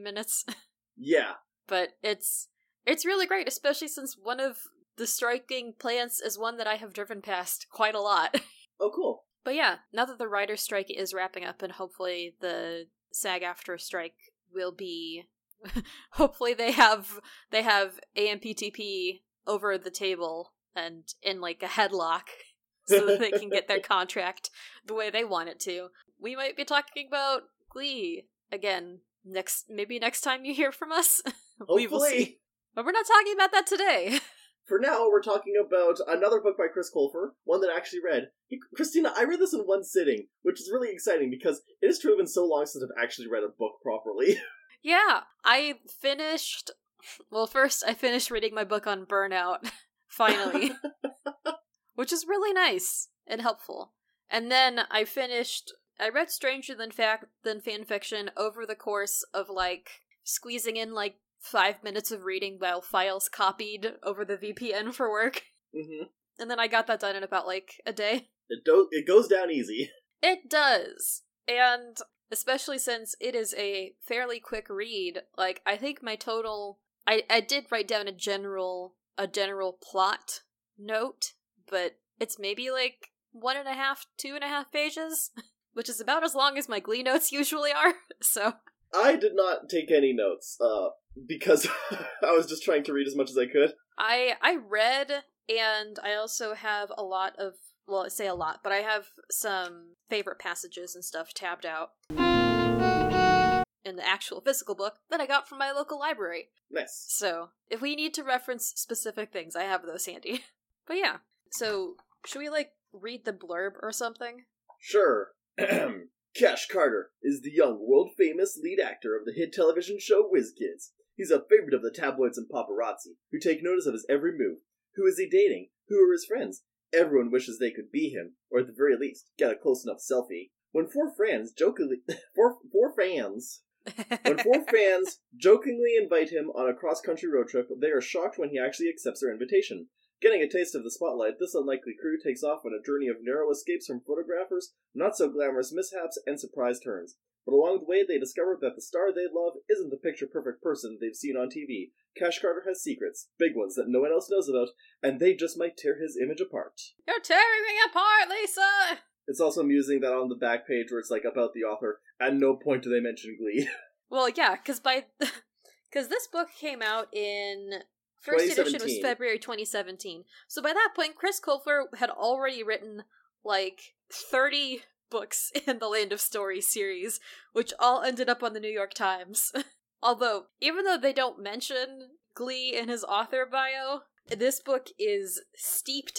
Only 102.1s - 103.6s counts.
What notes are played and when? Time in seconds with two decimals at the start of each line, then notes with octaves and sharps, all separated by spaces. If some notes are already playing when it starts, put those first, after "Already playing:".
Already playing: D#3
102.18 C4 F4
102.34 A#2
102.49 A3
102.65 A#2
102.79 A3 F#4
102.95 D#3
103.11 F#3 F#4
103.26 D#3
103.41 A#3